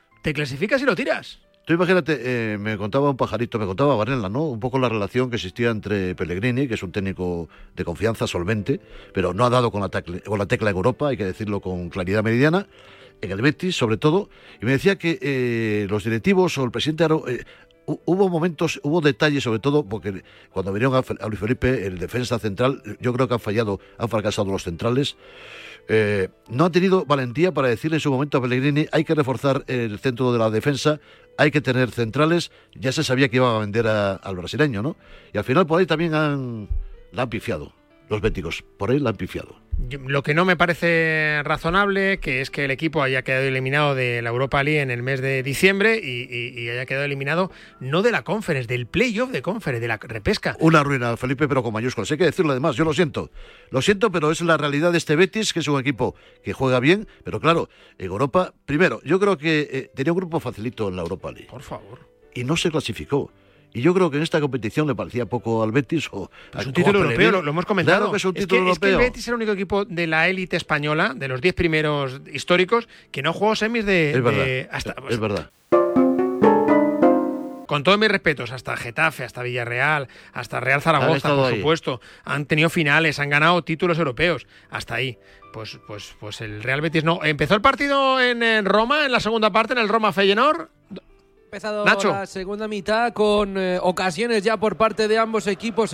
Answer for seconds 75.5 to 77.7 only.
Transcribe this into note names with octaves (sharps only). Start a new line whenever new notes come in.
F4 C5 D5 D#5
C4 F4
F#4
G#3 D4 A4 A#4 C#5 G#5
D4 D#4 D#5 B5
C4 D#4 F4 C5 F5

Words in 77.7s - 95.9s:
Con todos mis respetos, hasta Getafe, hasta Villarreal, hasta Real Zaragoza, por ahí. supuesto. Han tenido finales, han ganado títulos europeos. Hasta ahí. Pues, pues, pues el Real Betis no. Empezó el partido en, en Roma, en la segunda parte, en el Roma Feyenoord. Empezado Nacho. la segunda mitad con eh, ocasiones ya por parte de ambos equipos.